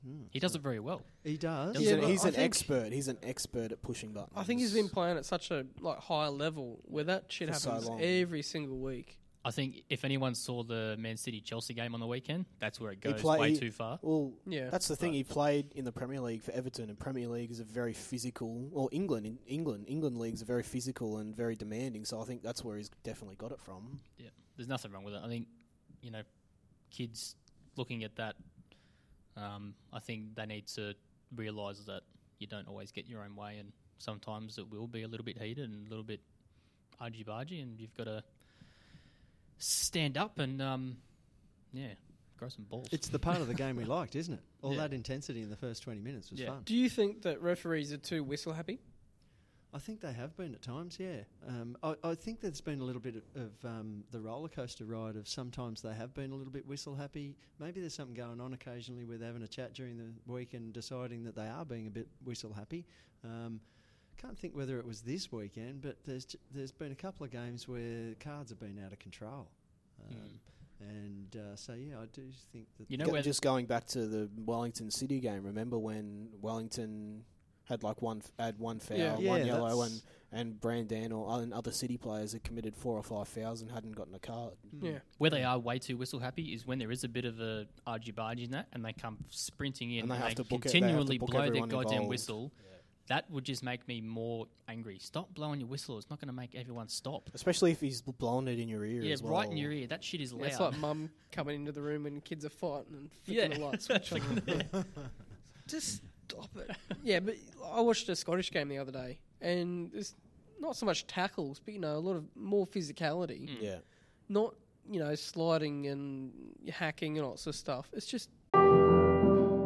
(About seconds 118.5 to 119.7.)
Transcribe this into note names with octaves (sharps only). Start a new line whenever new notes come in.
F1 G4
F1
F1
F1
G3
G3